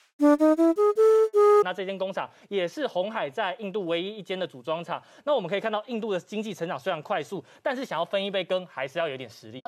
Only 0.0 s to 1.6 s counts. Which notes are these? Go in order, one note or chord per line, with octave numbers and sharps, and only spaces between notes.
D4
D#4
E4
G#4
A4
G#4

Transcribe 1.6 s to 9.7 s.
那这间工厂也是红海在印度唯一一间的组装厂。那我们可以看到，印度的经济成长虽然快速，但是想要分一杯羹，还是要有点实力。